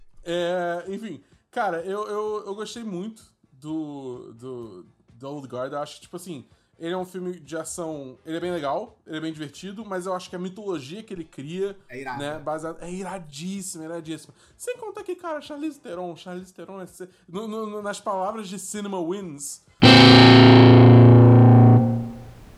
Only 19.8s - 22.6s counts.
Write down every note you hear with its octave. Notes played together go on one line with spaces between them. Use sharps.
A#2 C4